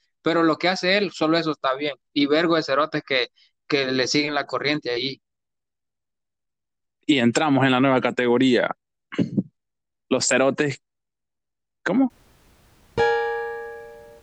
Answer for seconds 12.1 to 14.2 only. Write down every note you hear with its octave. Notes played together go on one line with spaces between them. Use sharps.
A#4 D5 G#5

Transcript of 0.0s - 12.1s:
Pero lo que hace él, solo eso está bien. Y vergo de cerotes que, que le siguen la corriente ahí. Y entramos en la nueva categoría. Los cerotes. ¿Cómo?